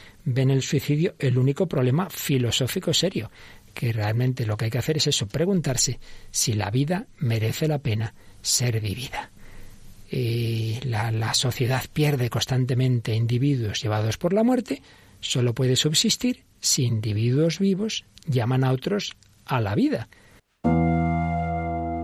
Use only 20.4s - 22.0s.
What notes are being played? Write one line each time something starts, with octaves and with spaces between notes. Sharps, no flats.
E2 F5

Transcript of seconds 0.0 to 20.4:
ve en el suicidio el único problema filosófico serio, que realmente lo que hay que hacer es eso, preguntarse si la vida merece la pena ser vivida. Y la, la sociedad pierde constantemente individuos llevados por la muerte, solo puede subsistir si individuos vivos llaman a otros a la vida,